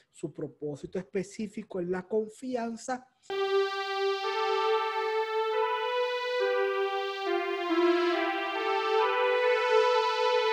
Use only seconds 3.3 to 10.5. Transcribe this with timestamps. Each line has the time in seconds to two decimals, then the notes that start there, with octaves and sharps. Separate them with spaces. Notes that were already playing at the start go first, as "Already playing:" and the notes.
Already playing: G4
3.80 G4
4.24 A4
5.52 B4
5.96 B4
6.40 G4
7.26 F4
7.69 E4
8.12 G4
8.55 A4
8.98 B4
9.42 A4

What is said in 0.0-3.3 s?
su propósito específico es la confianza.